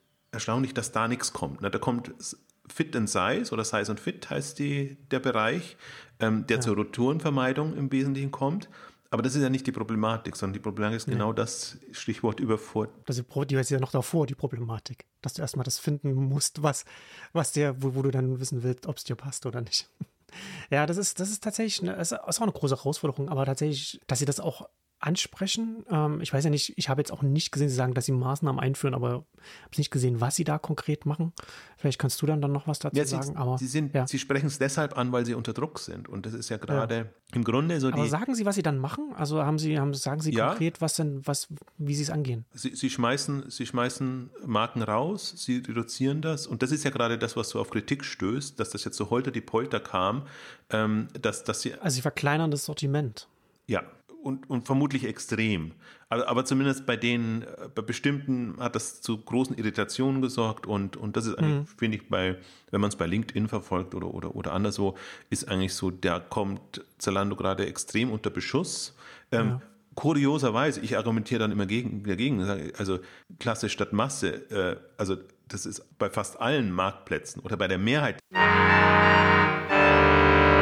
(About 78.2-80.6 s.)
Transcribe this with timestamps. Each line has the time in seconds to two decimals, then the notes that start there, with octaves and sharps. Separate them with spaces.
78.34 F#2 D#3 G#3 A#5
78.68 A5
79.01 A#5
79.69 D#2 D3 G3 A5